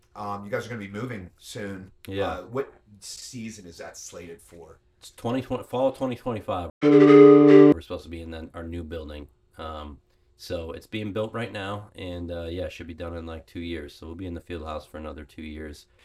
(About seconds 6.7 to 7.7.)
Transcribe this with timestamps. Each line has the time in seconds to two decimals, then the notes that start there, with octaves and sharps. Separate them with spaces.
6.83 D3 A4
6.92 G#4
6.99 G4
7.07 G#4
7.49 G4